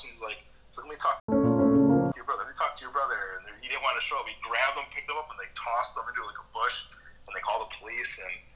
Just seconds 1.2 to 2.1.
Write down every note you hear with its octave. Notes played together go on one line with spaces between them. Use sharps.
A3 C#4
A#2
A3 C#4
C#3
F3 A#3